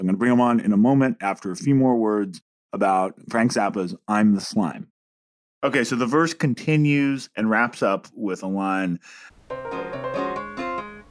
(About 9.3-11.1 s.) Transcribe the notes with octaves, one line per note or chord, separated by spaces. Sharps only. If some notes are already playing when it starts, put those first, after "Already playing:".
C3 C5
A#4
F3 G#3 C#4 F#4
C5
C3 C#5
C5
F3 G#3 C#4 F#4 C#5
C6
G#3 C#6
C4 F4 C5
G#3